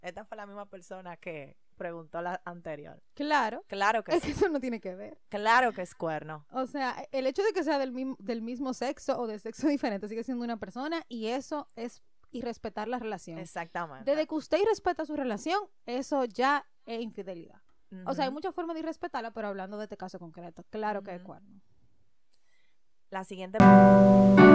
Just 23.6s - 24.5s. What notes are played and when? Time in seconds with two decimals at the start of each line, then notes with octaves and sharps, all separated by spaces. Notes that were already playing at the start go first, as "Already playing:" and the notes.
Already playing: B2 G3 B3
24.37 A3 D4 F#4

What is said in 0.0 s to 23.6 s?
Esta fue la misma persona que preguntó la anterior. Claro, Claro que es que eso no tiene que ver. claro que es cuerno. O sea, el hecho de que sea del, del mismo sexo o de sexo diferente sigue siendo una persona y eso es irrespetar la relación. Exactamente. Desde que usted irrespeta su relación, eso ya es infidelidad. O sea, hay muchas formas de irrespetarla, pero hablando de este caso concreto, claro que es cuerno. La siguiente